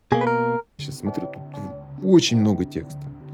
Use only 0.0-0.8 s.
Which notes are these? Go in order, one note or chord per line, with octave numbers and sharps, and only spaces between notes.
B2 A#3 G#4
B4
A#4